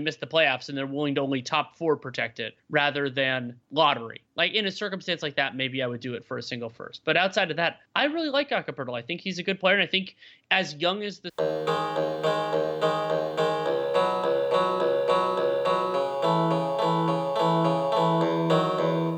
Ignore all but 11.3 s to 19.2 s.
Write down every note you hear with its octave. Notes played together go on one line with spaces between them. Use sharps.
D#2
D#3 G#3
D#2
D#3 G#3
D#2
D#3 G#3
D#2
D#3 G#3
C#2
B2 F#3
C#2
B2 F#3
C#2
B2 F#3
C#2
B2 F#3
C#3
E3 A3
C#3
E3 A3
C#3
E3 A3
C#3
E3 A3
E2
D#3 F#3
E2